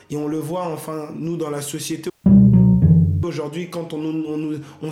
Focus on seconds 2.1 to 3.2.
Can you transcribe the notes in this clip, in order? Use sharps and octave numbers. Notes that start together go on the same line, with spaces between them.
C#2 B2 G3
F#3
F#2 D3 E3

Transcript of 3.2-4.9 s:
aujourd'hui, quand on,